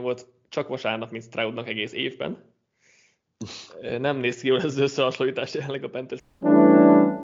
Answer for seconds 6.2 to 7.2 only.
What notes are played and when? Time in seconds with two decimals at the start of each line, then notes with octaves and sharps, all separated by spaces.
6.43 E3 G3 A3 C#4 D4